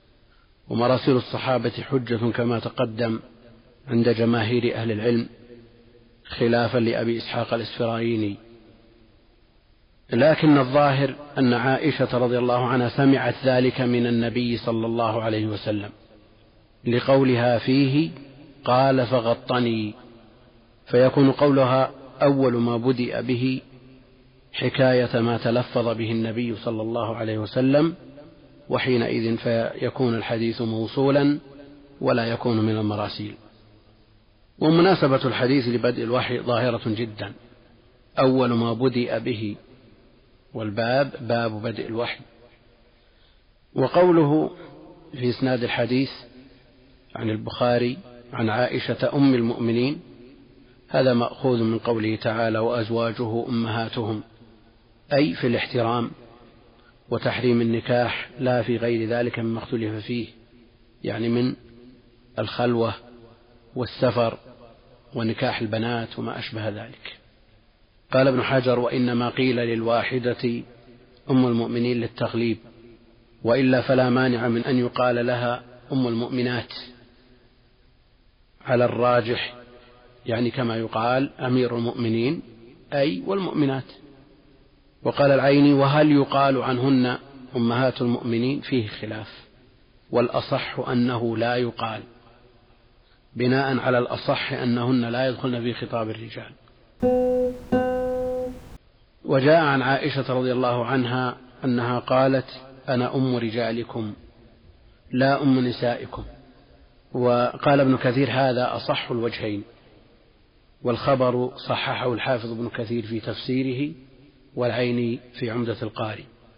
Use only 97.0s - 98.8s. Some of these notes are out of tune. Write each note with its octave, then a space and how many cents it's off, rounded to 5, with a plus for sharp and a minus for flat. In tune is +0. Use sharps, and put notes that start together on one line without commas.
B3 +30
B3 +45